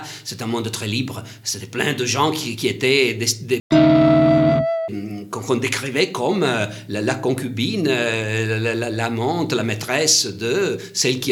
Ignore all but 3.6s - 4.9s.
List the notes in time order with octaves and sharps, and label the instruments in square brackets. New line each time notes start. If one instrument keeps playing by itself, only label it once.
[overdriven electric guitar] D#2 C#3 [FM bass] D#4 [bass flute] E5